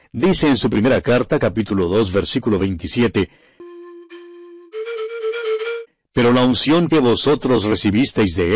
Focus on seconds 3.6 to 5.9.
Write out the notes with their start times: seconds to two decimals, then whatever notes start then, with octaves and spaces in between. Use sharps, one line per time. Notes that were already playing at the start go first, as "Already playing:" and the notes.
Already playing: F4
4.09 F4
4.72 A4
4.84 A#4
4.96 A4
5.08 A#4
5.20 A4
5.32 A#4
5.44 A4
5.58 A4
5.64 A#4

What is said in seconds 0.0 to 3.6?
dice en su primera carta, capítulo 2, versículo 27,